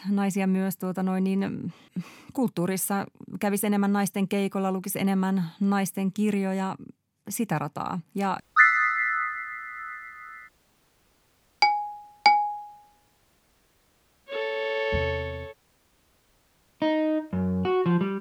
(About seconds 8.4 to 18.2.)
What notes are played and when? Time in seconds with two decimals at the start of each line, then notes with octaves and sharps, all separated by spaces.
8.56 D#6 E6 F#6 A6 B6 C7
11.62 G#5
12.26 G#5
14.28 A4 C#5
14.92 E2 C3
16.82 D#4
17.33 F#2
17.65 F#4
17.86 F3
18.01 G3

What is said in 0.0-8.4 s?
naisia myös tuota noin, niin kulttuurissa kävisi enemmän naisten keikolla, lukisi enemmän naisten kirjoja, sitä rataa. Ja,